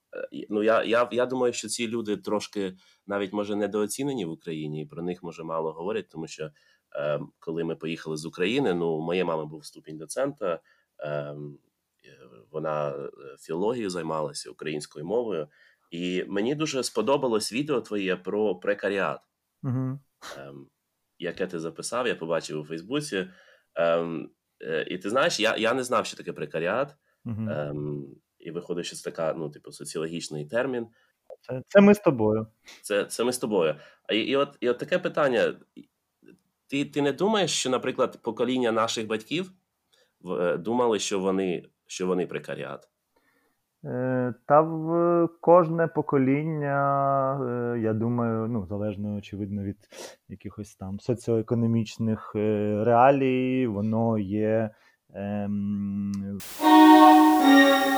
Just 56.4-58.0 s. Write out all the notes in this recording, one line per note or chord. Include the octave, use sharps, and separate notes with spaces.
D#4 F#4
C#4 G4 A#6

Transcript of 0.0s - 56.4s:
е, ну я, я, я думаю, що ці люди трошки навіть може недооцінені в Україні, і про них може мало говорять, тому що ем, коли ми поїхали з України, ну у моєї мами був ступінь доцента. Е, вона е, філологією займалася українською мовою, і мені дуже сподобалось відео твоє про прекаріат, Угу. ем, яке ти записав, я побачив у Фейсбуці. Ем, е, і ти знаєш, я, я не знав, що таке прекаріат. Угу. Ем, і виходить, що це така, ну, типу, соціологічний термін. Це, це ми з тобою. Це, це ми з тобою. І, і, от, і от таке питання: ти, ти не думаєш, що, наприклад, покоління наших батьків е, думали, що вони, що вони прекаріат? Е, Та в кожне покоління, е, я думаю, ну, залежно, очевидно, від якихось там соціоекономічних е, реалій, воно є ем,